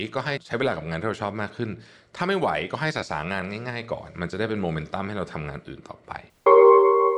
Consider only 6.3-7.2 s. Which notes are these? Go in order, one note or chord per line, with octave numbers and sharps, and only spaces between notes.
G4 A#4 C#5 C6 C#6